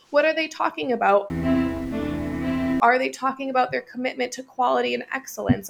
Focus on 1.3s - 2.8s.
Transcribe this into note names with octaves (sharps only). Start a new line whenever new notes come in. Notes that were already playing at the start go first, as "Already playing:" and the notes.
Already playing: E2 C3 E3
C4 E4
E2 C3 E3 A3 D4
C4 E4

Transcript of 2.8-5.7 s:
Are they talking about their commitment to quality and excellence?